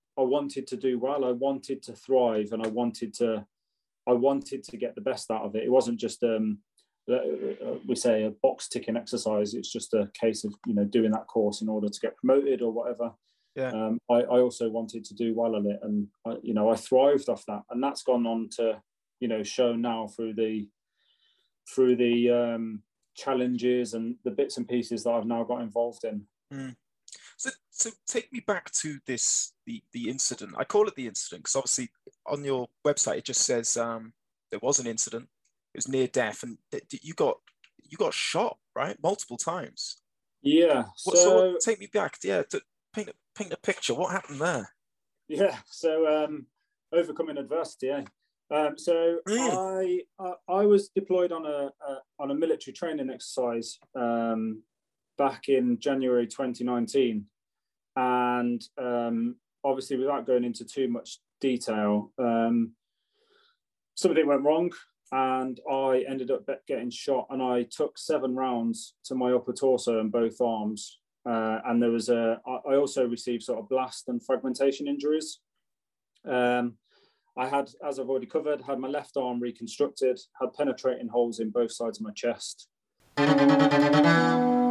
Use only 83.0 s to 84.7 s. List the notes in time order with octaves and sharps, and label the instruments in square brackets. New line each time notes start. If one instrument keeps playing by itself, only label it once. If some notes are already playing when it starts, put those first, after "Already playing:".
[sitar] C#3
[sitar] D3 [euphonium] C#4
[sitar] C#3
D3
D3
[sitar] C#3 [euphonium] D4
[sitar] C#3
D3
E3
[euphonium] B3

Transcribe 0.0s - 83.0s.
i wanted to do well i wanted to thrive and i wanted to I wanted to get the best out of it. It wasn't just um, uh, we say a box ticking exercise. It's just a case of you know doing that course in order to get promoted or whatever. Yeah. Um, I, I also wanted to do well on it, and I, you know I thrived off that, and that's gone on to you know show now through the through the um, challenges and the bits and pieces that I've now got involved in. So, so take me back to this the the incident. I call it the incident because obviously on your website it just says um, there was an incident. It was near death, and th- th- you got you got shot right multiple times. Yeah. What, so, so take me back, yeah, to paint a, paint a picture. What happened there? Yeah, so um, overcoming adversity. Eh? Um, so I, I I was deployed on a, a on a military training exercise um, back in January 2019, and um, obviously without going into too much detail, um, something went wrong, and I ended up getting shot, and I took seven rounds to my upper torso and both arms. Uh, and there was a, I also received sort of blast and fragmentation injuries. Um, I had, as I've already covered, had my left arm reconstructed, had penetrating holes in both sides of my chest.